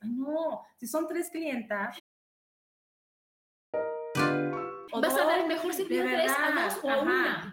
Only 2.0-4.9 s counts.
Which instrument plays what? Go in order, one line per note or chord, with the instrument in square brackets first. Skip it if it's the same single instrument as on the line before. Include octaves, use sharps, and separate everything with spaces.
[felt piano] A#4 D#5
[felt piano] D3 B3 [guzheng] F4 G4 B4
[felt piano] C#6 E6